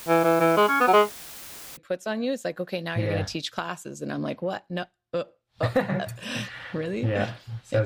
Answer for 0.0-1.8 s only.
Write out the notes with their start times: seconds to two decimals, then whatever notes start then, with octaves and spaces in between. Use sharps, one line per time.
0.08 E3
0.24 E3
0.41 E3
0.57 G#3
0.69 C#4
0.81 B3
0.88 F#3
0.93 G#3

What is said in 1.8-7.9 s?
puts on you. It's like, okay, now you're yeah. going to teach classes. And I'm like, what? No. Uh, uh, uh. really? Yeah. Yeah.